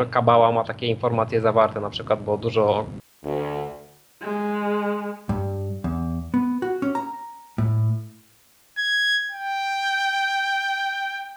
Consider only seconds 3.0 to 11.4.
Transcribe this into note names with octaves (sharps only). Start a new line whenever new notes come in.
D2
G#3
G2
E2
B3
F#4
C#4
A#5
A2
G#6
G5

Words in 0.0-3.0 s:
Kabała ma takie informacje zawarte na przykład, bo dużo